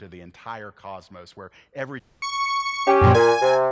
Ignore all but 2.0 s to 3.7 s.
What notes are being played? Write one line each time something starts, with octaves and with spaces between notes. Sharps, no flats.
C#6 C#7
C#4 G4
F#2 A#2 F3
A#2 G#5
C3